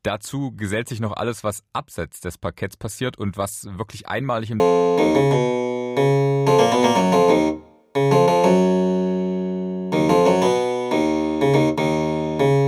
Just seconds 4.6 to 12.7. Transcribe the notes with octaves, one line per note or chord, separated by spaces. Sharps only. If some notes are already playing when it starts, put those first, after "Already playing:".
Already playing: F2 F3
D#2 D#3
C#3
B2
C#3
F2 F3
A#2 A#3
B2 B3
A#2 A#3
F#2 F#3
F2 F3
D#2 D#3
C#3
F2 F3
F2 F3
F#2 F#3
D#2 D#3
F2 F3
F#2 F#3
B2 B3
D#2 D#3
C#3
D#2 D#3
D#2 D#3
C#3